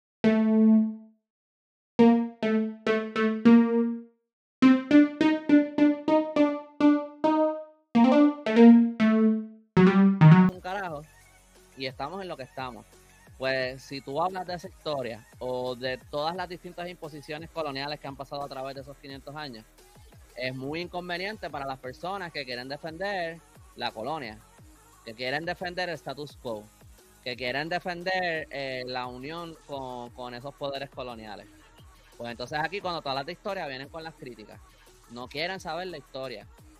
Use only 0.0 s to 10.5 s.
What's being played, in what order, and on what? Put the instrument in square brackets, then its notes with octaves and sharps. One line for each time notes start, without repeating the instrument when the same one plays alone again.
[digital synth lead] A3
A#3
A3
A3
A3
A#3
C4
D4
D#4
D4
D4
D#4
D4
D4
D#4
A#3
C4
D4
A3
A#3
A3
F#3
G3
D#3
F#3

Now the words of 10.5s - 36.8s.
un carajo y estamos en lo que estamos. Pues si tú hablas de esa historia o de todas las distintas imposiciones coloniales que han pasado a través de esos 500 años, es muy inconveniente para las personas que quieren defender la colonia, que quieren defender el status quo, que quieren defender eh, la unión con, con esos poderes coloniales. Pues entonces aquí cuando tú hablas de historia vienen con las críticas. No quieren saber la historia.